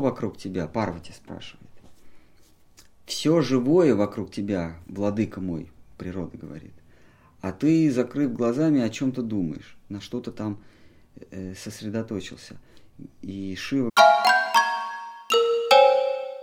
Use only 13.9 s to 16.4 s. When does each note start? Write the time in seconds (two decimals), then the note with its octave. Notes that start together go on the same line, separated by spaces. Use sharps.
13.97 E5 F5 G#5 B5 C#6 F6
14.25 F#5 B5 G6
14.54 A#5 C#6 G#6
15.30 A#4 E6 F7
15.71 C5 C#5 G5 G#5 E6 E7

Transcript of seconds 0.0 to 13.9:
вокруг тебя, Парвати спрашивает. Все живое вокруг тебя, владыка мой, природа говорит. А ты, закрыв глазами, о чем-то думаешь, на что-то там э, сосредоточился. И Шива